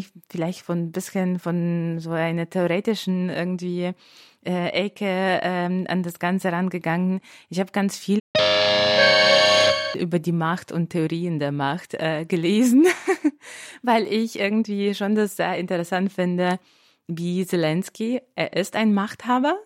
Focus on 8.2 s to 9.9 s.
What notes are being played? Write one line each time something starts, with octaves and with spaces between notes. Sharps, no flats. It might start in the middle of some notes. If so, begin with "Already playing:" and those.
C5 D#5
C#5 G6 C#7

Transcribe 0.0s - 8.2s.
ich vielleicht von ein bisschen von so einer theoretischen irgendwie äh, Ecke ähm, an das Ganze rangegangen. Ich habe ganz viel